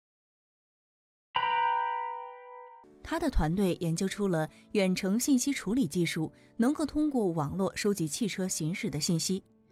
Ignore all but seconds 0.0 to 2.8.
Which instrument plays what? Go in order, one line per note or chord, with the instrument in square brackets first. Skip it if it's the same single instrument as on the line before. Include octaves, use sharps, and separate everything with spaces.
[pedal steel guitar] B4 G5 A#5 B5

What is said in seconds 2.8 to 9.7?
他的团队研究出了远程信息处理技术，能够通过网络收集汽车行驶的信息。